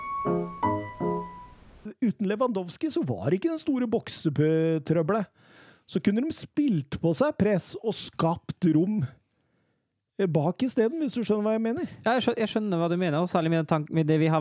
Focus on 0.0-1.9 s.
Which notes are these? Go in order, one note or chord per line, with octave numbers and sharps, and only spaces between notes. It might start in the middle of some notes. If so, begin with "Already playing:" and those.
Already playing: C#6
F3 G#3
G#2 B5
F3 G#3